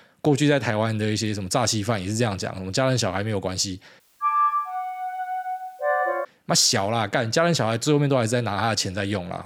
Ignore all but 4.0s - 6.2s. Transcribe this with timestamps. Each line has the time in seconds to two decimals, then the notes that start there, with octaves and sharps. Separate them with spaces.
4.20 A5 D6 G#6
4.64 F#5
5.79 C5 D5 F#5
6.05 F4 C5 C#5